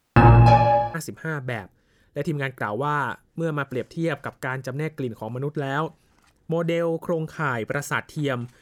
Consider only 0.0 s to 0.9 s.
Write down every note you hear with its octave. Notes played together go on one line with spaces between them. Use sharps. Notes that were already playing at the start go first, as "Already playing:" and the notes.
A1 A#2 G#5 E7
D5 G#5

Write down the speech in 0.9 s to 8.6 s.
55 แบบ และทีมงานกล่าวว่าเมื่อมาเปรียบเทียบกับการจำแนกกลิ่นของมนุษย์แล้วโมเดลโครงข่ายประสาทเทียม